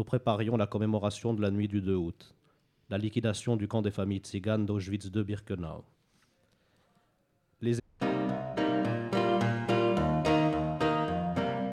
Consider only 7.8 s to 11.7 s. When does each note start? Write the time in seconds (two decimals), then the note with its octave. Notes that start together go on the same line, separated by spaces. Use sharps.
8.01 C3 G3 A#3 D#4
8.29 C2
8.57 C3 G3 A#3 D#4
8.85 A#2
9.13 G3 A#3 F4
9.41 A#2
9.68 G3 A#3 F4
9.97 D#2
10.25 D#3 A#3 D#4
10.53 D#2
10.81 D#3 A#3 D#4
11.08 F2
11.36 C3 G3 A#3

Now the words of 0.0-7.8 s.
préparions la commémoration de la nuit du 2 août la liquidation du camp des familles tziganes d'Auschwitz de Birkenau. Les